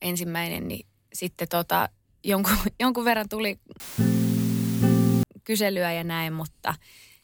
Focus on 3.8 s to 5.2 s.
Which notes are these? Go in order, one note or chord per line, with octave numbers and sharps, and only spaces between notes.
A#2 F3 A3 C4 G4
A#2 F3 A3 C4 G4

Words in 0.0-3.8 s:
ensimmäinen, niin sitten tota, jonkun, jonkun verran tuli